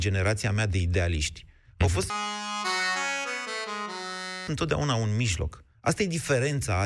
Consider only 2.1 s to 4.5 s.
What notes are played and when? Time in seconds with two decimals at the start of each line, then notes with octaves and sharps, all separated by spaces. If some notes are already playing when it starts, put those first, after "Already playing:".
Already playing: G#3 G#4
2.64 F#3 F#4
2.96 C#4
3.26 B3
3.47 A3
3.67 G#3
3.88 F#3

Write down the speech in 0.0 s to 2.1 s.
generația mea de idealiști, au fost